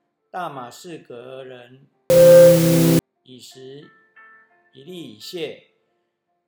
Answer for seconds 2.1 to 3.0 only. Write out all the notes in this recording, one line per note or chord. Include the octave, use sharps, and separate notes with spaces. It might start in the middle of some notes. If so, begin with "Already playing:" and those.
Already playing: C3 E3 C5